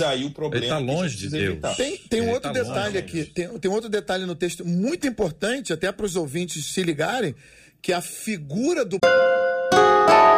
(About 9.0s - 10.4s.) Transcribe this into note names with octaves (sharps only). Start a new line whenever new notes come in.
C5 F5 F#6
F#4 G#4
E4 C#5 D#5 E5 A5